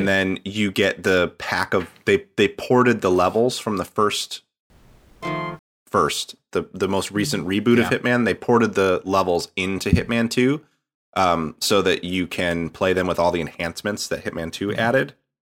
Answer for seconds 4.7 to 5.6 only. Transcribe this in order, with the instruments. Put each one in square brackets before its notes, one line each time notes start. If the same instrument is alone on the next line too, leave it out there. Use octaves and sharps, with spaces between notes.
[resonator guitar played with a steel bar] D#3 F3 A3 [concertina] C6